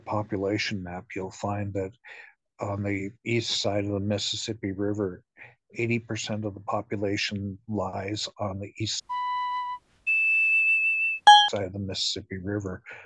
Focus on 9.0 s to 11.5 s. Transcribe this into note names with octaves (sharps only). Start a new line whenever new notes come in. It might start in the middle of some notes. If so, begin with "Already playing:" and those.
B5
E7
G#5 G7